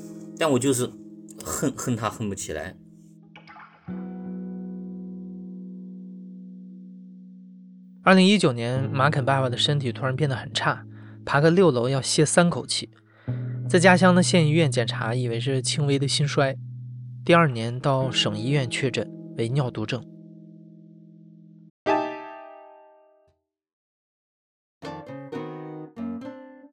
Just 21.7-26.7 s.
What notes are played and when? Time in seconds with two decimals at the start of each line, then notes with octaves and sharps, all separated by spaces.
21.86 D#4 G4 E5 G#5 A5
24.82 F2 D#3 C#4 D5 A5
25.06 C#3 C5
25.32 D#3 B3 C4 D#4 F#4 A#4
25.96 F#2 A#3
26.21 C4 D4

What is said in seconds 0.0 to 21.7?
但我就是恨恨他恨不起来。二零一九年，马肯爸爸的身体突然变得很差，爬个六楼要歇三口气，在家乡的县医院检查，以为是轻微的心衰。第二年到省医院确诊为尿毒症。